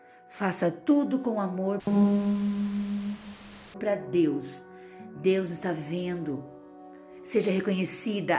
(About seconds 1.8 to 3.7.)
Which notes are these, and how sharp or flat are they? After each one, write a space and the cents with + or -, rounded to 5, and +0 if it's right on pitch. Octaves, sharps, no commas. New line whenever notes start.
G#3 -40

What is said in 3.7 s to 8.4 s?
para Deus. Deus está vendo. Seja reconhecida,